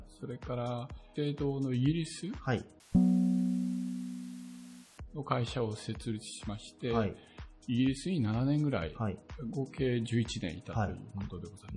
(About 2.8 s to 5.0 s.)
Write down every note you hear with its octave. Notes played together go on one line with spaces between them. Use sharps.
F#3 B3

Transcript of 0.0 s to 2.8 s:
それから資生堂のイギリスはい。